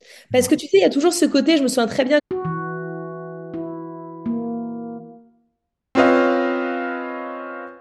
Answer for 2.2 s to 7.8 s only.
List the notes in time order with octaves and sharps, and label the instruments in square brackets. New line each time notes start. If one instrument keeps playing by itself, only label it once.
[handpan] F#4
E3
E4
A#3
[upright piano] C4 C#4 F4 B4 D#5 F5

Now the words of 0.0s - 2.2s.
Parce que tu sais, il y a toujours ce côté, je me souviens très bien